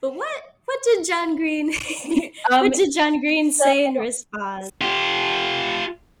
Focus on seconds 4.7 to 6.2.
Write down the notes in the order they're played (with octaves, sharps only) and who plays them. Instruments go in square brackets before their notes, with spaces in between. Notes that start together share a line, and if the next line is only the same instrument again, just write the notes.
[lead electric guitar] F4 G4